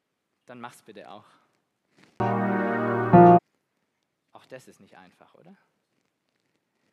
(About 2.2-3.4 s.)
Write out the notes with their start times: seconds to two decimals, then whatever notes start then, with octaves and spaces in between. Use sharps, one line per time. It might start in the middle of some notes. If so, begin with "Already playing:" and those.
Already playing: A#2 G3 A#3 D#4 F#4
3.13 F3 F4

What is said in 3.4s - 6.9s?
Auch das ist nicht einfach, oder?